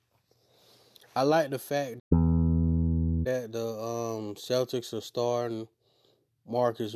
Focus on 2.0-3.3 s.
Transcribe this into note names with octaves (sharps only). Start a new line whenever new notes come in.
E2